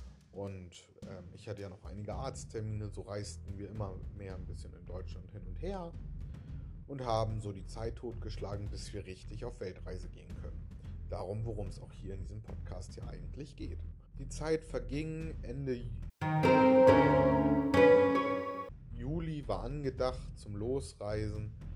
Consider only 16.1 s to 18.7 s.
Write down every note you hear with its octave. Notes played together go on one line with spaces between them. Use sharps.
D#3
C4 A#4
D2 C#4 A#4
C#4 B4
C#5